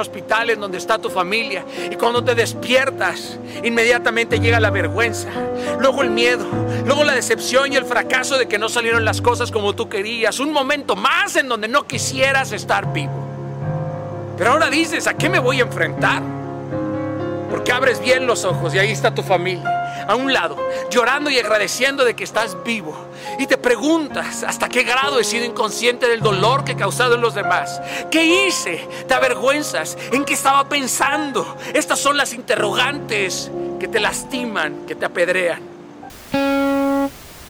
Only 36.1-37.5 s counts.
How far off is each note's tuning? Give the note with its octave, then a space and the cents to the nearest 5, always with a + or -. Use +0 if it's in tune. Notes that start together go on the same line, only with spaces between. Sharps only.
C#4 -5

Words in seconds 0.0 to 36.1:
hospital en donde está tu familia y cuando te despiertas inmediatamente llega la vergüenza, luego el miedo, luego la decepción y el fracaso de que no salieron las cosas como tú querías, un momento más en donde no quisieras estar vivo. Pero ahora dices, ¿a qué me voy a enfrentar? Porque abres bien los ojos y ahí está tu familia, a un lado, llorando y agradeciendo de que estás vivo. Y te preguntas hasta qué grado he sido inconsciente del dolor que he causado en los demás. ¿Qué hice? Te avergüenzas. ¿En qué estaba pensando? Estas son las interrogantes que te lastiman, que te apedrean.